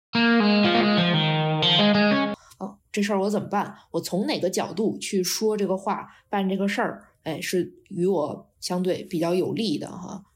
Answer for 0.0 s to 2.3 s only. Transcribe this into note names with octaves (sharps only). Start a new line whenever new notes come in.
A#3
G#3
F3
A#3
G#3
F3
D#3
F3
G#3
G#3
C#4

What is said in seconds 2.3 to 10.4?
哦，这事儿我怎么办？我从哪个角度去说这个话，办这个事儿？哎，是与我相对比较有利的哈。